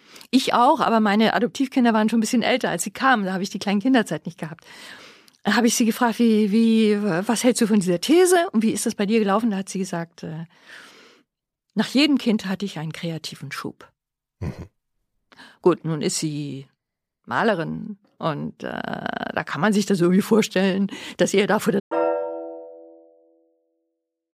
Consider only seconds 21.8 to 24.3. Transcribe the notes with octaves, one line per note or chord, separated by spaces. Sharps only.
E4 B4 D5 E5 F#5 A#5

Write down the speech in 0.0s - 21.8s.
Ich auch, aber meine Adoptivkinder waren schon ein bisschen älter, als sie kamen. Da habe ich die kleinen Kinderzeit nicht gehabt. Da habe ich sie gefragt, wie, wie, was hältst du von dieser These und wie ist das bei dir gelaufen? Da hat sie gesagt, äh, nach jedem Kind hatte ich einen kreativen Schub. Mhm. Gut, nun ist sie Malerin und äh, da kann man sich das irgendwie vorstellen, dass ihr da vor der